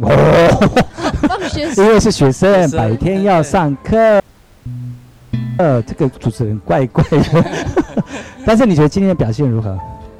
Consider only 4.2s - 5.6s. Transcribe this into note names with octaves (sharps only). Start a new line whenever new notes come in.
B2
B2 A3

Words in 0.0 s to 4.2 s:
哦，因为是学生，白天要上课。